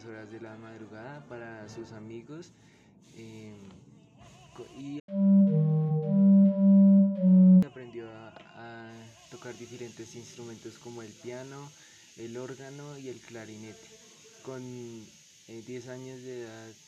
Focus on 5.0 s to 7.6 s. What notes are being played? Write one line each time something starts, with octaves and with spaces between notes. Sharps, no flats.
G3
D#3
G3
G3
F#3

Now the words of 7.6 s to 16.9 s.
aprendió a tocar diferentes instrumentos como el piano, el órgano y el clarinete. Con 10 eh, años de edad,